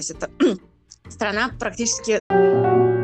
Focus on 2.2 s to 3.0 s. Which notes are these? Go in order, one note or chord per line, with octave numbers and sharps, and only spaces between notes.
F#3 G4
A#2
F#4
A#2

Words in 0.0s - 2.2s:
есть это страна практически